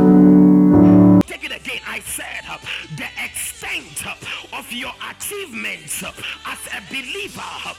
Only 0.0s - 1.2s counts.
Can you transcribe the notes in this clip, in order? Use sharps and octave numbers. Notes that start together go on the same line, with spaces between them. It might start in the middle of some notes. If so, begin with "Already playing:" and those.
Already playing: D3 F#3 B3
A2 F#3 D4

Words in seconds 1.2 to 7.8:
take it again. I said uh, the extent uh, of your achievements uh, as a believer